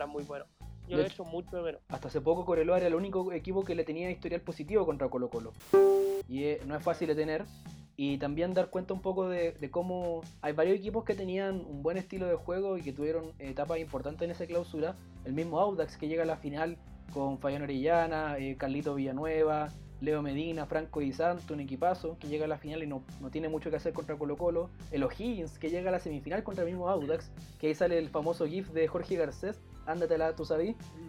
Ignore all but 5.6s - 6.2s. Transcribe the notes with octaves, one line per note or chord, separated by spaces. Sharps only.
G4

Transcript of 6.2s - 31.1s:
Y eh, no es fácil de tener y también dar cuenta un poco de, de, cómo hay varios equipos que tenían un buen estilo de juego y que tuvieron etapas importantes en esa clausura. El mismo Audax que llega a la final con Fabián Orellana, eh, Carlito Villanueva, Leo Medina, Franco y Santo, un equipazo que llega a la final y no, no tiene mucho que hacer contra Colo Colo. El O'Higgins que llega a la semifinal contra el mismo Audax, que ahí sale el famoso GIF de Jorge Garcés, ándatela, tú sabes.